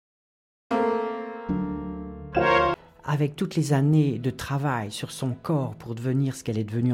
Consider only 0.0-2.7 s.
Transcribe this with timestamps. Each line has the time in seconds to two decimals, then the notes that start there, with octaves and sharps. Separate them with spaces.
0.71 A3 A#3 C4
1.49 D2 F#3 D4
2.35 D2 F3 F4 A#4 C5 C#5 E7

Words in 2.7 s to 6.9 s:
Avec toutes les années de travail sur son corps pour devenir ce qu'elle est devenue